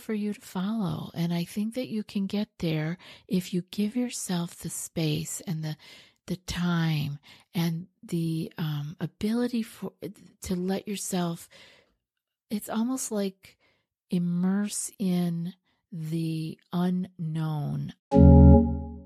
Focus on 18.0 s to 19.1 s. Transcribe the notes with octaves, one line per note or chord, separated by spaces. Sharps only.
D#2 C#3 F#3 C#4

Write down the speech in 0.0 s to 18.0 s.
for you to follow. And I think that you can get there if you give yourself the space and the the time and the um, ability for to let yourself it's almost like immerse in the unknown